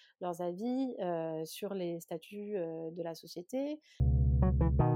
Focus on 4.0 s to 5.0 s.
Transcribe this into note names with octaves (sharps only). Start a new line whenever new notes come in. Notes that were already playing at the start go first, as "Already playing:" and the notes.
Already playing: C#2 B2
F#3
E3
B2 D#3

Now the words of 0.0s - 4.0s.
leurs avis sur les statuts de la société.